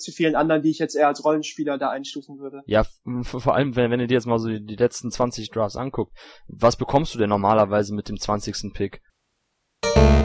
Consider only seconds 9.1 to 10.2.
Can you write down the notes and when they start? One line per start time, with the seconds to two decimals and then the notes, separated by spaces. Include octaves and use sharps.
9.83 A#4 D5
9.96 C#2 A3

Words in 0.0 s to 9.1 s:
zu vielen anderen, die ich jetzt eher als Rollenspieler da einstufen würde. Ja, vor allem, wenn, wenn du dir jetzt mal so die, die letzten 20 Drafts anguckst, was bekommst du denn normalerweise mit dem 20. Pick?